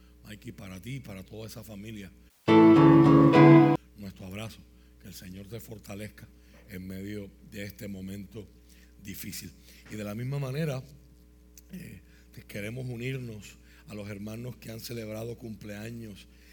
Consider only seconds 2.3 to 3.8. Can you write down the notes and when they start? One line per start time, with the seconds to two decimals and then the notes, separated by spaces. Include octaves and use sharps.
2.48 A2 E3 A3 E4 A4
2.76 D2 C#3 E3
3.04 D2 C#3 E3
3.33 D3 G#3 B3 E4 B4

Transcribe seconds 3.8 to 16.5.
nuestro abrazo. Que el Señor te fortalezca en medio de este momento difícil. Y de la misma manera, eh, queremos unirnos a los hermanos que han celebrado cumpleaños